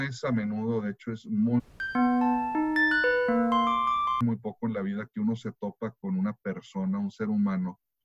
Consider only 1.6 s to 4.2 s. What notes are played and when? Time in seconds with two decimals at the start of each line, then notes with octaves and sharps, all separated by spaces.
1.80 G6
1.95 B3
2.21 A5
2.55 D#4
2.76 A6
2.91 F#6
3.04 B4
3.28 A#3
3.52 C6
3.67 D6
3.87 D6
4.07 C6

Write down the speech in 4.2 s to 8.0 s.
muy poco en la vida que uno se topa con una persona, un ser humano,